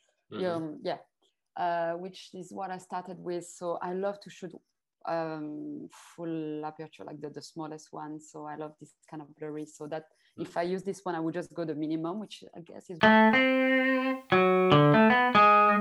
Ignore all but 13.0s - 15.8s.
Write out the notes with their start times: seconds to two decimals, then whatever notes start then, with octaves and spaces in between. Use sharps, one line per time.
13.03 A3
13.33 C4
14.32 F#3
14.72 D3
14.94 A3
15.10 B3
15.35 G#3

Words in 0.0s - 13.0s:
Mm-hmm. Um, yeah, uh, which is what I started with. So I love to shoot um, full aperture, like the, the smallest one. So I love this kind of blurry. So that mm-hmm. if I use this one, I would just go the minimum, which I guess is